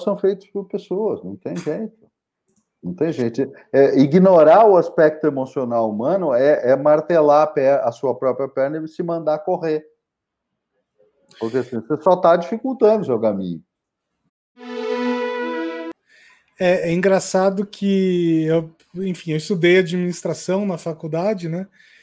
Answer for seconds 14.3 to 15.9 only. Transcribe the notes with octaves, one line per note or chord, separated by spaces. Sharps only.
B3 A4
B4
E4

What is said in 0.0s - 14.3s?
são feitos por pessoas, não tem jeito. Não tem jeito. É, ignorar o aspecto emocional humano é, é martelar a, pé, a, sua própria perna e se mandar correr. Porque assim, você só está dificultando o seu caminho.